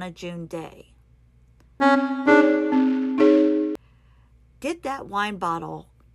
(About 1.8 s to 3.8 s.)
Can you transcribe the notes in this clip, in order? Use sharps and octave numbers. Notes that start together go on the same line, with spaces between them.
C4 C#4
D4 D#4 G#4 C#5
C4
D#4 G#4 C#5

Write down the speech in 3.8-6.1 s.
Did that wine bottle